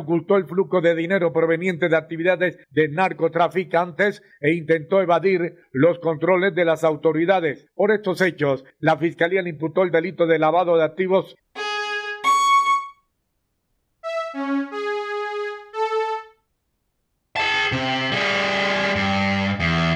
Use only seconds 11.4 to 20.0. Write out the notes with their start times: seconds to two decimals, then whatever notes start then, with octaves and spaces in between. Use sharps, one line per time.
11.56 G#4
12.24 C#6
14.03 E5
14.33 C#4
14.71 G#4
15.73 A4
17.36 G#4 A5
17.72 C3
18.12 G3 G#4
18.96 G2
19.59 E2